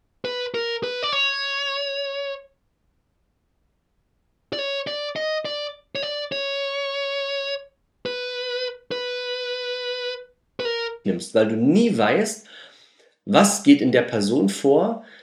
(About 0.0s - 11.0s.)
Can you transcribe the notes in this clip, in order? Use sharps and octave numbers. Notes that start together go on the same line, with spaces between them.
B4
A#4
B4
D5
C#5
D5
C#5
D5
D#5
D5
C#5
D5
C#5
B4
B4
B4
A#4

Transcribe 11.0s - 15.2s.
nimmst, weil du nie weißt, was geht in der Person vor,